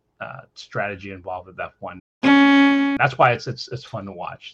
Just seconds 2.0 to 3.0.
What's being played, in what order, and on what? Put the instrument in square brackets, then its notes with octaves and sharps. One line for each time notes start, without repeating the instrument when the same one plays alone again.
[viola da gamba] C#4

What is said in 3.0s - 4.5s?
That's why it's it's it's fun to watch.